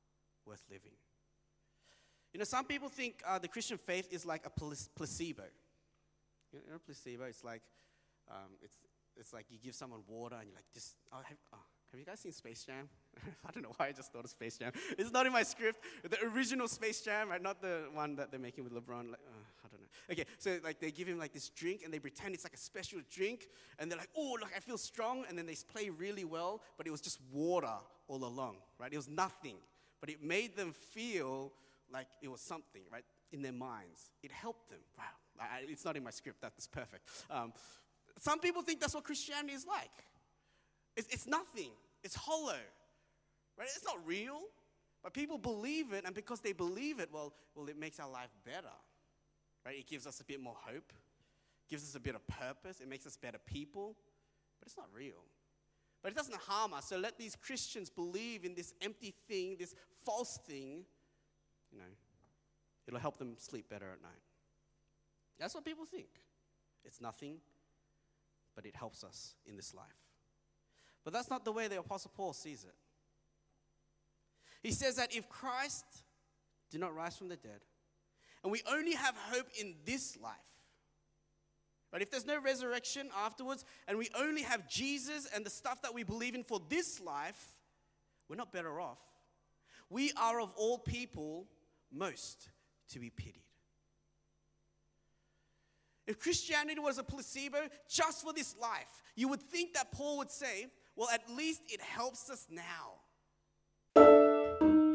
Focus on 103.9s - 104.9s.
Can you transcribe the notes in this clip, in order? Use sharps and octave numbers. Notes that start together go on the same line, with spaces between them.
D4 A4 E5 E6
D#4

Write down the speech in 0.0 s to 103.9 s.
worth living. You know, some people think uh, the Christian faith is like a placebo. You know, placebo, it's like, um, it's, it's like you give someone water and you're like, just, oh, have, oh, have you guys seen Space Jam? I don't know why I just thought of Space Jam. It's not in my script. The original Space Jam, right? Not the one that they're making with LeBron. Like, uh, I don't know. Okay, so like they give him like this drink and they pretend it's like a special drink and they're like, oh, look, I feel strong. And then they play really well, but it was just water all along, right? It was nothing. But it made them feel like it was something, right? In their minds. It helped them. Wow. I, it's not in my script, that's perfect. Um, some people think that's what Christianity is like. It's, it's nothing, it's hollow, right? It's not real, but people believe it, and because they believe it, well, well, it makes our life better, right? It gives us a bit more hope, gives us a bit of purpose, it makes us better people, but it's not real. But it doesn't harm us. So let these Christians believe in this empty thing, this false thing, you know, it'll help them sleep better at night. That's what people think. It's nothing, but it helps us in this life. But that's not the way the Apostle Paul sees it. He says that if Christ did not rise from the dead, and we only have hope in this life, but if there's no resurrection afterwards, and we only have Jesus and the stuff that we believe in for this life, we're not better off. We are of all people most to be pitied. If Christianity was a placebo just for this life, you would think that Paul would say, well, at least it helps us now.